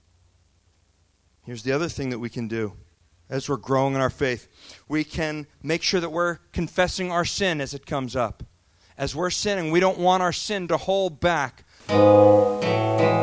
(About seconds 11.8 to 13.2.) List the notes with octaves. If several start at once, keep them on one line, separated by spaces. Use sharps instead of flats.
G#2 G#3 B3
A2 F#3 A3
E3 G#3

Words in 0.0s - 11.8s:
Here's the other thing that we can do as we're growing in our faith we can make sure that we're confessing our sin as it comes up. As we're sinning, we don't want our sin to hold back